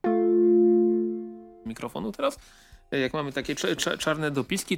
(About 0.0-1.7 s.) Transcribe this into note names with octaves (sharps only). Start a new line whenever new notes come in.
A3 F4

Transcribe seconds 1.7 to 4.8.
mikrofonu teraz, e, jak mamy takie czarne dopiski,